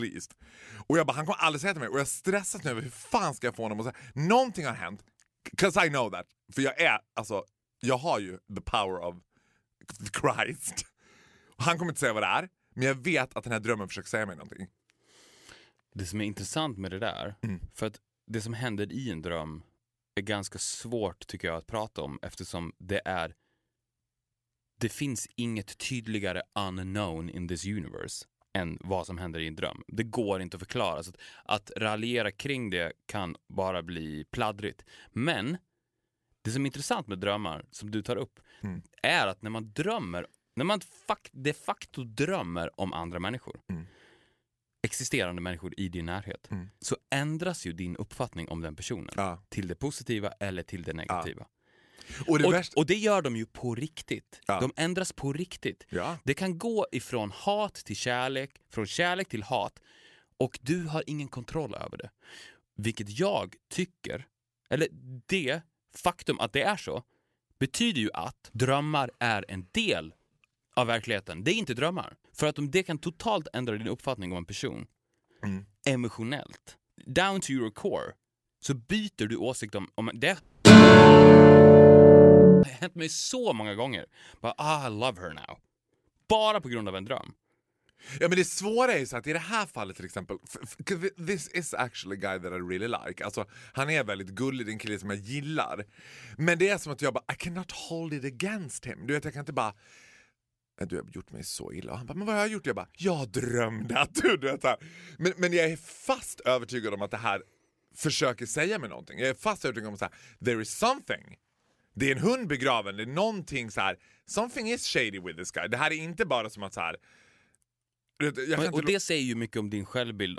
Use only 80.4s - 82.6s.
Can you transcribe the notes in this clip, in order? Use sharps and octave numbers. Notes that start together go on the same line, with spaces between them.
F#2 D3 F#3 A3 D4 F4